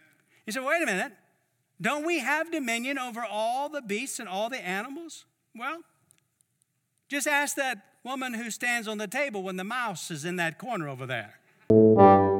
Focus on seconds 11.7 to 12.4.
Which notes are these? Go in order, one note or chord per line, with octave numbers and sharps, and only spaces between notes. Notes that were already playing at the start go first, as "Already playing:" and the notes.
Already playing: A2
G2 G3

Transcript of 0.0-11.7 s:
You say, wait a minute. Don't we have dominion over all the beasts and all the animals? Well, just ask that woman who stands on the table when the mouse is in that corner over there.